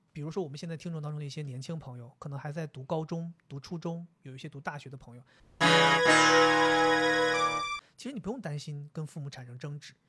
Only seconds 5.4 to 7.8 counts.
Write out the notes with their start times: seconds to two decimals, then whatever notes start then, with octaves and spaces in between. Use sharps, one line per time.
5.61 G2 C#3 E3 B4 G#6 A#6
6.05 A#2 D#3 D#4
7.34 D6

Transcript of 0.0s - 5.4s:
比如说我们现在听众当中的一些年轻朋友，可能还在读高中、读初中，有一些读大学的朋友，